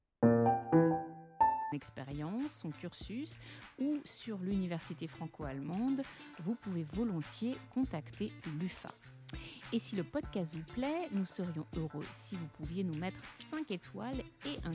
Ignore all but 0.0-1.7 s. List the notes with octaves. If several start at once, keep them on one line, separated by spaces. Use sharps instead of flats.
A#2
G5
E3
G5
A5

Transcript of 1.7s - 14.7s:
expérience, son cursus ou sur l'université franco-allemande, vous pouvez volontiers contacter l'UFA. Et si le podcast vous plaît, nous serions heureux si vous pouviez nous mettre 5 étoiles et un